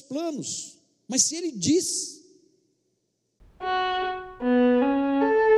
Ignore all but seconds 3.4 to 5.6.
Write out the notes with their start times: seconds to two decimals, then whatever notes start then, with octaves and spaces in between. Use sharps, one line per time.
3.63 F#4
4.42 B3
4.82 C#4
5.21 A4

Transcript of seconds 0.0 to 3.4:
planos, mas se ele diz,